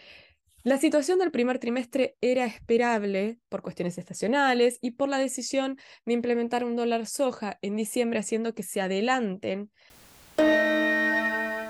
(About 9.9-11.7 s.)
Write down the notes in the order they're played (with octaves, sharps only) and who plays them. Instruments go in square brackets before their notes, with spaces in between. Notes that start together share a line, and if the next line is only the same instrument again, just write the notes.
[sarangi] A3 [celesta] D#4 [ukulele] D#5 [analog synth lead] A#6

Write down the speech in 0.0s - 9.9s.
La situación del primer trimestre era esperable por cuestiones estacionales y por la decisión de implementar un dólar soja en diciembre, haciendo que se adelanten